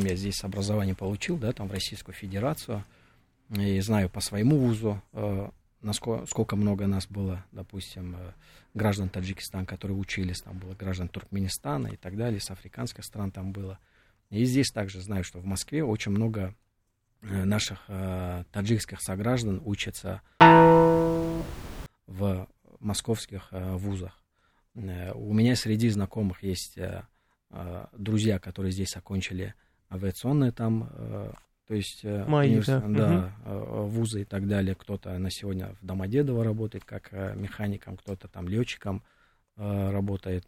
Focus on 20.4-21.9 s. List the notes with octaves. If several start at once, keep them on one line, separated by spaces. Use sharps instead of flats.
E3 B4 A5 A#5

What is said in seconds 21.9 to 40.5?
в московских вузах. У меня среди знакомых есть друзья, которые здесь окончили авиационные там, то есть э, Мои, да. да, э, вузы и так далее. Кто-то на сегодня в Домодедово работает как э, механиком, кто-то там летчиком работает,